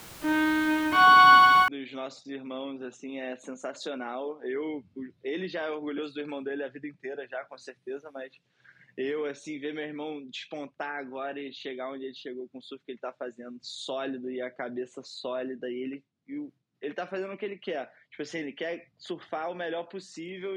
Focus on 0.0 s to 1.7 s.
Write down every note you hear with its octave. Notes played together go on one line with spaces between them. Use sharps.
D#4
F#5 C#6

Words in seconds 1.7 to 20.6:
dos nossos irmãos assim é sensacional. Eu ele já é orgulhoso do irmão dele a vida inteira já com certeza, mas eu assim ver meu irmão despontar agora e chegar onde ele chegou com o surf que ele está fazendo sólido e a cabeça sólida e ele e o, ele tá fazendo o que ele quer. Tipo assim, ele quer surfar o melhor possível,